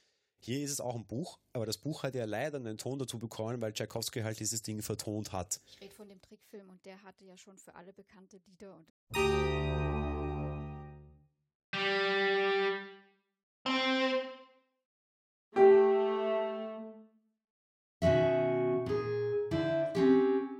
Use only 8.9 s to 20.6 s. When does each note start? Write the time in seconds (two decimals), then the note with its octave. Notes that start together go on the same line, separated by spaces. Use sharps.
9.14 D2 G4 A#5 D#6
11.73 G3
13.66 C4
15.56 A3 G4
18.02 B2 D#3 C#4 F#4 E5
18.86 A#2 G#4
19.51 D3 E4 C5 D5
19.95 C4 C#4 G4